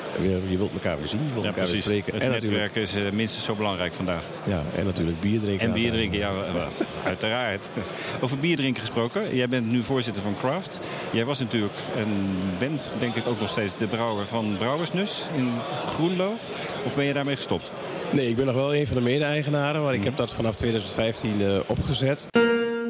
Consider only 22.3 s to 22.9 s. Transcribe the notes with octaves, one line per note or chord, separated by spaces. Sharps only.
A#3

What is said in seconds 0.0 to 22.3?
je wilt elkaar weer zien, je wilt Ja, elkaar weer spreken. Het En natuurlijk, netwerk is eh, minstens zo belangrijk vandaag. ja, en natuurlijk bier drinken. En bier drinken, ja, uiteraard. Over bier drinken gesproken. Jij bent nu voorzitter van Craft. Jij was natuurlijk en bent denk ik ook nog steeds de brouwer van Brouwersnus in Groenlo. Of ben je daarmee gestopt? Nee, ik ben nog wel een van de mede-eigenaren. Maar ik heb dat vanaf 2015 eh, opgezet.